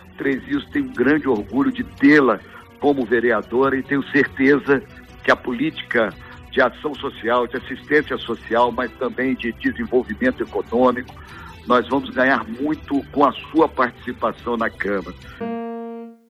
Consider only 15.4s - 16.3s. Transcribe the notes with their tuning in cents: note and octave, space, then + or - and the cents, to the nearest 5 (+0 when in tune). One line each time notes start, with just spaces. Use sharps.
A#3 -15